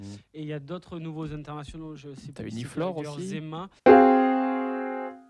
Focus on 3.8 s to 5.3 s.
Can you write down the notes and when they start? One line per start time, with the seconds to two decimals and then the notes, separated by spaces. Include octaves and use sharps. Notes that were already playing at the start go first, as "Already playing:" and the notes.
3.86 C4 F#4 G#4 F5